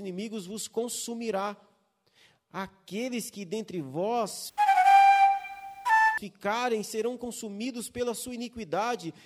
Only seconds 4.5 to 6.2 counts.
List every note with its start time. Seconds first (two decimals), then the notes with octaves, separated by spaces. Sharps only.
4.58 G#5
4.67 G5
4.76 F#5
4.85 G5
5.86 B5
5.89 A5